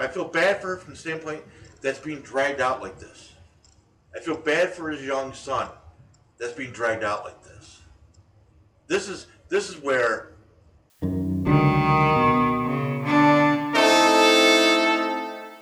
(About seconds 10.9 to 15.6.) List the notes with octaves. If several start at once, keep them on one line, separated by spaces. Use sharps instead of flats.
F#2 D#3
C#2 D3 D#3 F#3
B2
C#3
D3 D4
A3 C4 D#4 E4 A4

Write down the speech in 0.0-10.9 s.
I feel bad for her from the standpoint that's being dragged out like this. I feel bad for his young son that's being dragged out like this. This is this is where